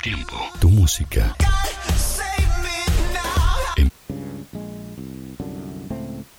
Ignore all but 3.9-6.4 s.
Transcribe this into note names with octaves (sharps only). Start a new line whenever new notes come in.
C#2 G2 C#3
A#1 G#3
C2
C2 F#2 D3
C#2 A2 A3 C4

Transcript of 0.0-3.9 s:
tiempo, tu música. En